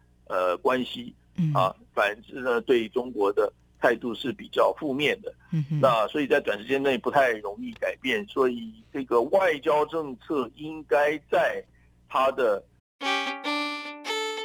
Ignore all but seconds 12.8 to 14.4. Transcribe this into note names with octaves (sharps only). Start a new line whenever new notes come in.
C#4 G4
D4
A4